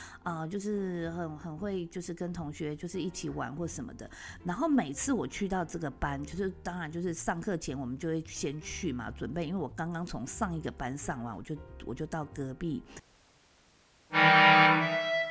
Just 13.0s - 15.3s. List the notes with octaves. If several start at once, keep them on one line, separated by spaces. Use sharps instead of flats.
D#3 E3 G3 D#4
E5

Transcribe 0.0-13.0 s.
啊，就是很很会就是跟同学就是一起玩或什么的。然后每次我去到这个班，就是当然就是上课前我们就会先去嘛，准备，因为我刚刚从上一个班上完，我就我就到隔壁，